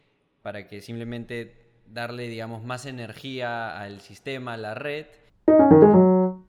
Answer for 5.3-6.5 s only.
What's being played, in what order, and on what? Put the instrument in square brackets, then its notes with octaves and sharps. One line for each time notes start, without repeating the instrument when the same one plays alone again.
[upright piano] D#4
C#4
D#3
G#3
F#3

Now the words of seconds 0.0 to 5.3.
para que simplemente darle digamos más energía al sistema, a la red,